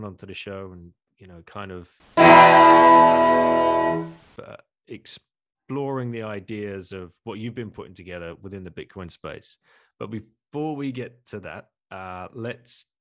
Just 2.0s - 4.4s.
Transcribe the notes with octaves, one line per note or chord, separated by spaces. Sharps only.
E2 B2 E4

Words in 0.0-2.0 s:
onto the show and you know kind of